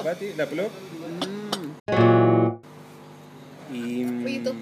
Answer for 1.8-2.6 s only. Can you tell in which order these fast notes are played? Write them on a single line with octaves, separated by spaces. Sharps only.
G#3 F#3 A#2 E3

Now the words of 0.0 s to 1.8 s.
Pati, la Plop.